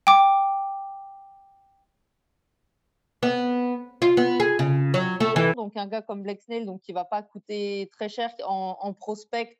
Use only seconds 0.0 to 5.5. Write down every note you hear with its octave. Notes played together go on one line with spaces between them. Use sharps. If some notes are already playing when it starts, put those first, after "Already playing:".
G5 D6
B3
F4
B3
G#4
C#3
F#3
A3
E3